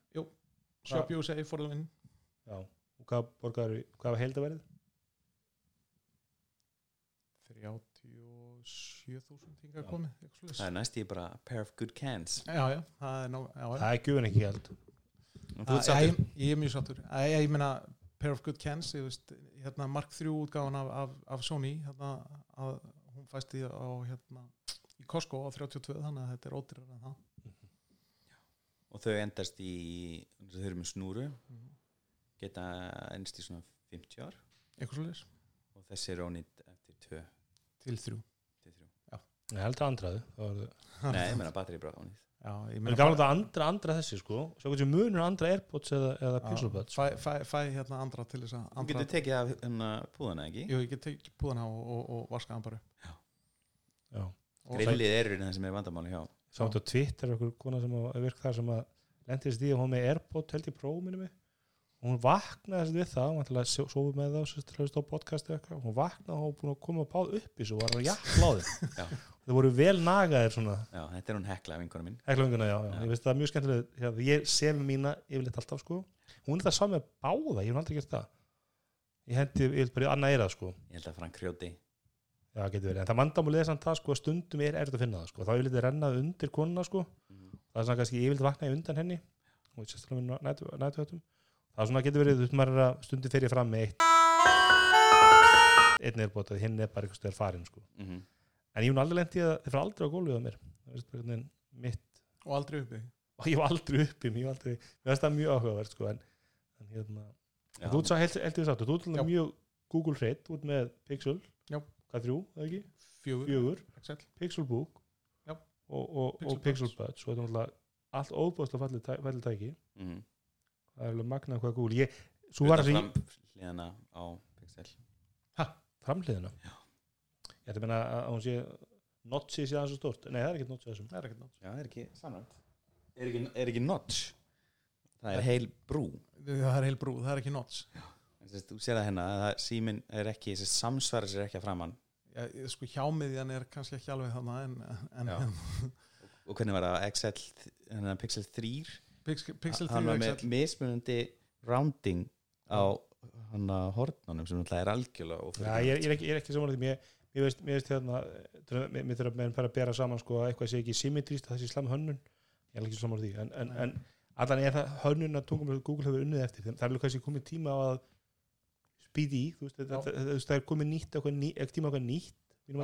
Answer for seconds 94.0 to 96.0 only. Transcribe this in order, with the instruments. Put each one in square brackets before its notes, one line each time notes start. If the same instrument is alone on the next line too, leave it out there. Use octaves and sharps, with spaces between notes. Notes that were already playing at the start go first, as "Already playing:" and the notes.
Already playing: [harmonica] E4
F4
[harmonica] F#4 [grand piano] G6
[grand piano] F#6
[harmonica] A4
[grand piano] D#6
E6
F6
[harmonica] A#4 [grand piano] F#6
[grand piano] F#6
D#6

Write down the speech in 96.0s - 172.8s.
einn erbót að hinn er bara eitthvað stöðar farin sko, mm -hmm. en ég hún aldrei lendi að þið fyrir aldrei á gólfið á mér mitt og aldrei uppi og ég var aldrei uppi mér var aldrei, mér finnst það mjög áhugavert sko, en, en hérna Já, þú ert svo helt, heldur við sáttu, þú alveg mjög Google hreitt út með Pixel Já. hvað þrjú, eða ekki, fjögur, fjögur. Pixel Book Já. og, og, Pixel og Pixel Buds. Er allt óbúðslega fallið tæ- fallið tæki mhm. það er alveg magnað hvað Google ég, svo var Utan þessi fram hliðina á Pixel. Framhliðina? Ég ætla að menna að hún sé notchi sé aðeins svo stort, nei það er ekki notchi þessum. Það er ekkert nátt Já, það er ekki samrænt Er ekki, er ekki notch? Það er heil brú. Það er heil brú, það er ekki notch. En sérst, Þú sér það hérna að það- síminn er ekki sérst, samsvarar sér ekki að framann Já, sko hjámiðjan er kannski ekki alveg þannig en, en, Já. en og hvernig var það? XL, hérna, Pixel 3 Pixel, Pixel hann 3 var og með Excel. mismunandi rounding á hann að hornunum sem náttúrulega er algjörlega Já, ég, ég er ekki, ég er ekki samanlega því. Mér, mér veist, mér veist hérna mér, þurfa með fara að bera saman sko að eitthvað sé ekki symmetrist að sé slam hönnun. Ég er ekki samanlega því. En, en, en allan er það hönnun að tungum Google hefur unnið eftir það er alveg kannski komið tíma á að speedy, þú veist, það er komið nýtt eitthvað, ný, eitthvað tíma eitthvað nýtt mínum Já.